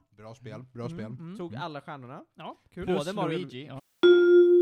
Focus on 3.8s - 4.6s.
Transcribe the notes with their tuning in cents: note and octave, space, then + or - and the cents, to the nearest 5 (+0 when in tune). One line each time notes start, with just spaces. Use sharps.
F4 +15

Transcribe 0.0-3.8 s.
Bra spel, bra spel. Mm, mm. Tog alla stjärnorna. Ja, kul. Plus Både Mario Luigi, ja.